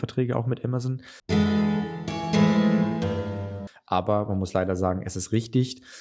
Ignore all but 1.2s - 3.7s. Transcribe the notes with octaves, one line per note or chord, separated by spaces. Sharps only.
D3 E3 G#3 A4
E3 C#5
A2 E3 F3 G#3 A3
G2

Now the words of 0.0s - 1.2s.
Verträge auch mit Amazon.